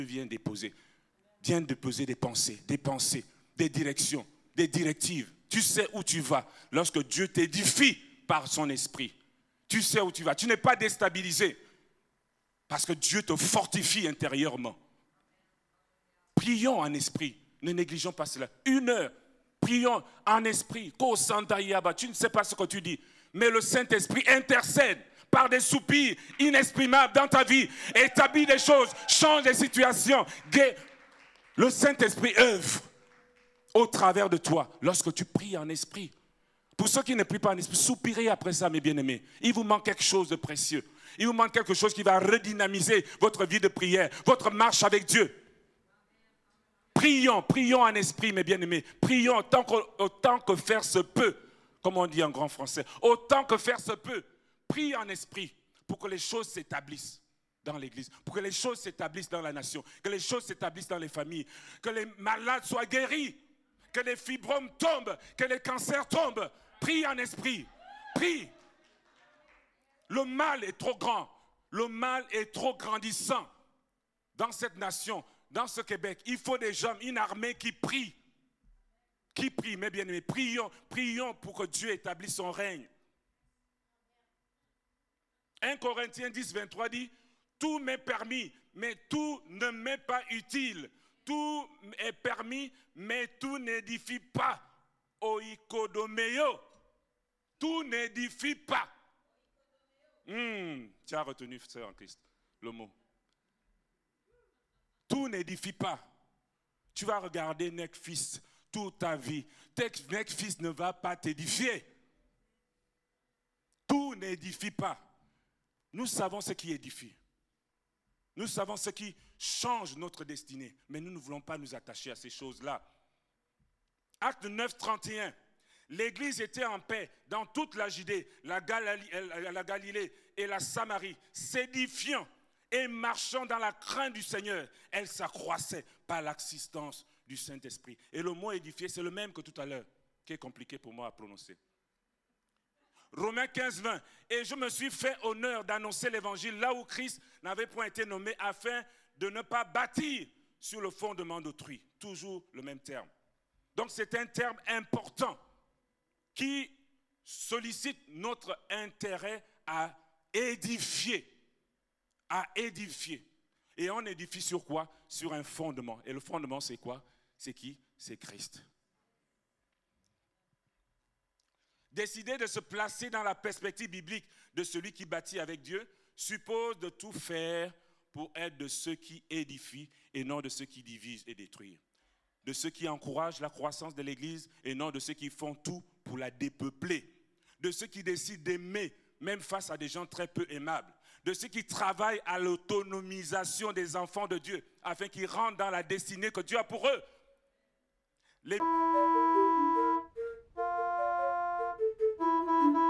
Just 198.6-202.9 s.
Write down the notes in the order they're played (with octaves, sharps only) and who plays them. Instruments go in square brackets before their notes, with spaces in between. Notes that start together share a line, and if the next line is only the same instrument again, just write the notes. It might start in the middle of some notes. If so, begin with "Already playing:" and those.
Already playing: [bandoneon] E4
[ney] E5
D5
A#4
G4
D4
A#4
A#4
[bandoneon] F4 [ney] A#4
[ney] A#4
D5
C#5
A#4
A4
A4
[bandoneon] E4 [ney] F4
[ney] F4
[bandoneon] E4
[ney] D4
[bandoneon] E4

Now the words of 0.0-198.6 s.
vient déposer, vient déposer des pensées, des pensées, des directions, des directives. Tu sais où tu vas lorsque Dieu t'édifie par son esprit. Tu sais où tu vas. Tu n'es pas déstabilisé parce que Dieu te fortifie intérieurement. Prions en esprit. Ne négligeons pas cela. Une heure, prions en esprit. Tu ne sais pas ce que tu dis, mais le Saint-Esprit intercède par des soupirs inexprimables dans ta vie, établit des choses, change des situations. Le Saint-Esprit œuvre au travers de toi lorsque tu pries en esprit. Pour ceux qui ne prient pas en esprit, soupirez après ça, mes bien-aimés. Il vous manque quelque chose de précieux. Il vous manque quelque chose qui va redynamiser votre vie de prière, votre marche avec Dieu. Prions, prions en esprit, mes bien-aimés. Prions autant que, faire se peut, comme on dit en grand français. Autant que faire se peut. Prie en esprit pour que les choses s'établissent dans l'Église, pour que les choses s'établissent dans la nation, que les choses s'établissent dans les familles, que les malades soient guéris, que les fibromes tombent, que les cancers tombent. Prie en esprit. Prie. Le mal est trop grand. Le mal est trop grandissant dans cette nation dans ce Québec, il faut des gens, une armée qui prie. Qui prie, mes bien-aimés. Prions, prions pour que Dieu établisse son règne. 1 Corinthiens 10, 23 dit, tout m'est permis, mais tout ne m'est pas utile. Tout est permis, mais tout n'édifie pas. Oikodomeo. Tout n'édifie pas. Hmm, tu as retenu, sœur en Christ, le mot. Tout n'édifie pas. Tu vas regarder Netflix toute ta vie. Netflix ne va pas t'édifier. Tout n'édifie pas. Nous savons ce qui édifie. Nous savons ce qui change notre destinée. Mais nous ne voulons pas nous attacher à ces choses-là. Acte 9, 31. L'Église était en paix dans toute la Judée, la Galilée et la Samarie, s'édifiant et marchant dans la crainte du Seigneur, elle s'accroissait par l'assistance du Saint-Esprit. Et le mot édifié, c'est le même que tout à l'heure, qui est compliqué pour moi à prononcer. Romains 15, 20. Et je me suis fait honneur d'annoncer l'évangile là où Christ n'avait point été nommé afin de ne pas bâtir sur le fondement d'autrui. Toujours le même terme. Donc c'est un terme important qui sollicite notre intérêt à édifier à édifier. Et on édifie sur quoi? Sur un fondement. Et le fondement, c'est quoi? C'est qui? C'est Christ. Décider de se placer dans la perspective biblique de celui qui bâtit avec Dieu suppose de tout faire pour être de ceux qui édifient et non de ceux qui divisent et détruisent. De ceux qui encouragent la croissance de l'Église et non de ceux qui font tout pour la dépeupler. De ceux qui décident d'aimer même face à des gens très peu aimables, de ceux qui travaillent à l'autonomisation des enfants de Dieu, afin qu'ils rentrent dans la destinée que Dieu a pour eux. Les